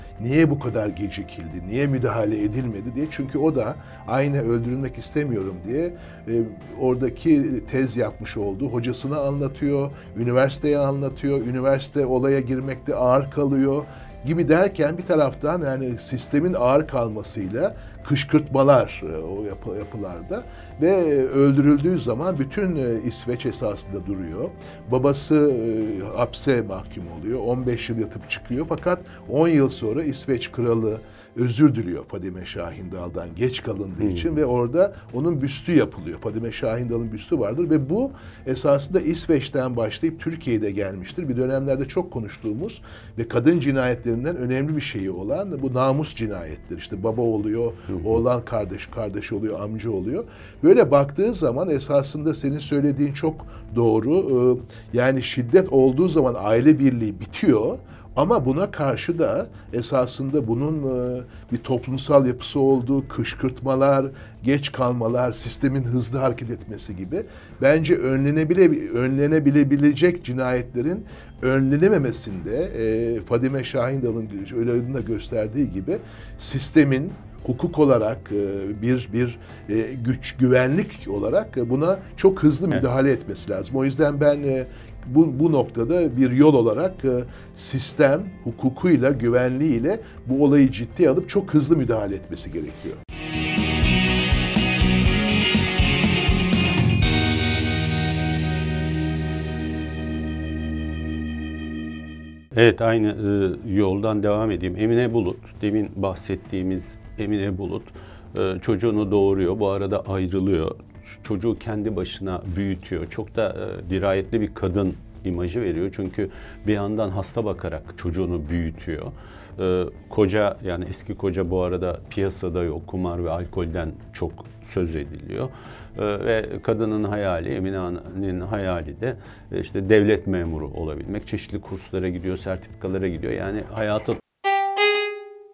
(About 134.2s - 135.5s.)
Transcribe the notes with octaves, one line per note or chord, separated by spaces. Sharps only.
G4
G#4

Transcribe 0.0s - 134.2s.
Niye bu kadar gecikildi, niye müdahale edilmedi diye. Çünkü o da aynı öldürülmek istemiyorum diye e, oradaki tez yapmış olduğu hocasına anlatıyor, üniversiteye anlatıyor, üniversite olaya girmekte ağır kalıyor gibi derken bir taraftan yani sistemin ağır kalmasıyla kışkırtmalar e, o yapı, yapılarda ve öldürüldüğü zaman bütün e, İsveç esasında duruyor. Babası e, hapse mahkum oluyor. 15 yıl yatıp çıkıyor fakat 10 yıl sonra İsveç kralı özür diliyor Fadime Şahindal'dan geç kalındığı hmm. için ve orada onun büstü yapılıyor. Fadime Şahindal'ın büstü vardır ve bu esasında İsveç'ten başlayıp Türkiye'de gelmiştir. Bir dönemlerde çok konuştuğumuz ve kadın cinayetlerinden önemli bir şeyi olan bu namus cinayetleri. İşte baba oluyor, hmm. oğlan kardeş, kardeş oluyor, amca oluyor. Böyle baktığı zaman esasında senin söylediğin çok doğru. Ee, yani şiddet olduğu zaman aile birliği bitiyor. Ama buna karşı da esasında bunun e, bir toplumsal yapısı olduğu, kışkırtmalar, geç kalmalar, sistemin hızlı hareket etmesi gibi bence önlenebile, önlenebilebilecek cinayetlerin önlenememesinde e, Fadime Şahindal'ın öyle gösterdiği gibi sistemin hukuk olarak e, bir bir güç güvenlik olarak buna çok hızlı müdahale etmesi lazım. O yüzden ben bu, bu noktada bir yol olarak e, sistem hukukuyla, güvenliğiyle bu olayı ciddiye alıp çok hızlı müdahale etmesi gerekiyor. Evet aynı e, yoldan devam edeyim. Emine Bulut, demin bahsettiğimiz Emine Bulut e, çocuğunu doğuruyor. Bu arada ayrılıyor çocuğu kendi başına büyütüyor. Çok da e, dirayetli bir kadın imajı veriyor. Çünkü bir yandan hasta bakarak çocuğunu büyütüyor. Ee, koca yani eski koca bu arada piyasada yok. Kumar ve alkolden çok söz ediliyor. Ee, ve kadının hayali, Emine'nin hayali de e, işte devlet memuru olabilmek. Çeşitli kurslara gidiyor, sertifikalara gidiyor. Yani hayata